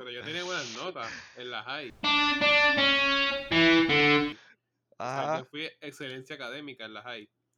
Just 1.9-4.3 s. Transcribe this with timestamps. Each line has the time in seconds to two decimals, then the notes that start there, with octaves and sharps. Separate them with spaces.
2.04 D4
2.42 D4
2.78 C#4
3.52 E3
3.90 D3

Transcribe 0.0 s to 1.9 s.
Pero yo tenía buenas notas en la high.